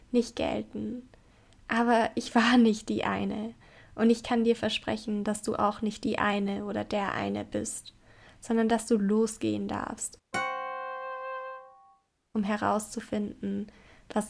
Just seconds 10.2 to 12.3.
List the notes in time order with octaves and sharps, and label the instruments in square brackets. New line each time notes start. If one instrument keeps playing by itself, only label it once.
[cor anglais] C5 [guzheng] F#5 [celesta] G5 C#6 A#6